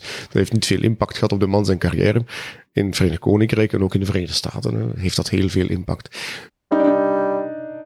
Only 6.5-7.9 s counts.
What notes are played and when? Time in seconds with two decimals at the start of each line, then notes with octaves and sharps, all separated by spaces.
6.71 G3 D#4
6.80 D4
6.87 D#4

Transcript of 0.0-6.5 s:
dat heeft niet veel impact gehad op de man zijn carrière. In het Verenigd Koninkrijk en ook in de Verenigde Staten heeft dat heel veel impact.